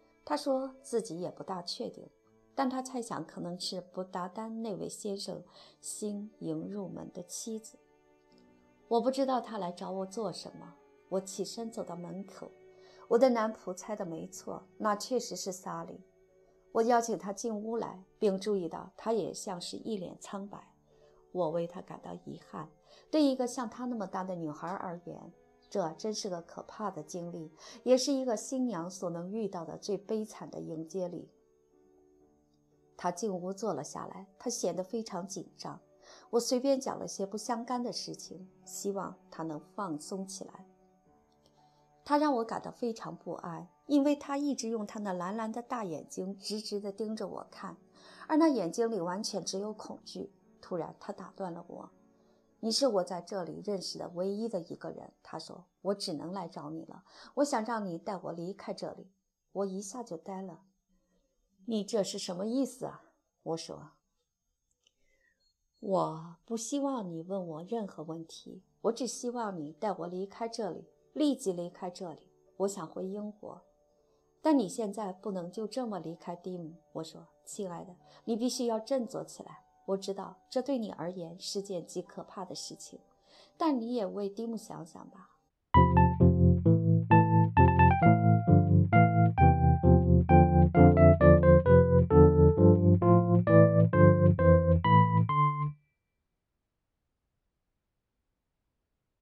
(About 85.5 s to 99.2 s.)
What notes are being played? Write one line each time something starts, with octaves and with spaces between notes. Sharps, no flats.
E2 C3 F3 B5
A5
F2 C3 F3
A2 E3
A2 E3 A5
F2 C3 F3 A5
A5
A5
G5
A2 E3 F5
G2 D3 F3
A2 E3 F5
E2 C3 E3 G5
E2 C3 F3
E2 D3 F3 G5
F2 D3 F3 F5
E5
E2 D3 F3 D5
C5
F2 C3 F3 B4
E2 D3 F3 A4
G2 F3
A2 F3 F4
A2 E3 D5
G2 D3 F3 C5
F2 E3 C5
A2 E3 B5
D3 C6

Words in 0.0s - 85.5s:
他说自己也不大确定。但他猜想可能是布达丹那位先生新迎入门的妻子。我不知道他来找我做什么。我起身走到门口，我的男仆猜的没错，那确实是萨利。我邀请他进屋来，并注意到他也像是一脸苍白。我为他感到遗憾。对一个像她那么大的女孩而言，这真是个可怕的经历，也是一个新娘所能遇到的最悲惨的迎接礼。他进屋坐了下来，他显得非常紧张。我随便讲了些不相干的事情，希望他能放松起来。他让我感到非常不安，因为他一直用他那蓝蓝的大眼睛直直地盯着我看，而那眼睛里完全只有恐惧。突然，他打断了我：“你是我在这里认识的唯一的一个人。”他说：“我只能来找你了。我想让你带我离开这里。”我一下就呆了。你这是什么意思啊？我说，我不希望你问我任何问题，我只希望你带我离开这里，立即离开这里。我想回英国，但你现在不能就这么离开蒂姆。我说，亲爱的，你必须要振作起来。我知道这对你而言是件极可怕的事情，但你也为蒂姆想想吧。